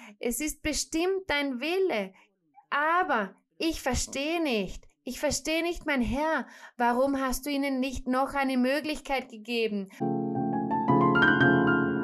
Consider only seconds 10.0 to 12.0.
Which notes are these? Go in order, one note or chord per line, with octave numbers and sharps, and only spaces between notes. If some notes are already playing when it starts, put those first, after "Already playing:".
Already playing: C#3 F3 A3 G5
C#3 F3 A3 G5
G#5
A5
C#3 F3 A3 B5
C6
F6
G6
F#6
C#3 F3 A3 G6
F6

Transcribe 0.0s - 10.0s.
Es ist bestimmt dein Wille. Aber ich verstehe nicht. Ich verstehe nicht, mein Herr, warum hast du ihnen nicht noch eine Möglichkeit gegeben?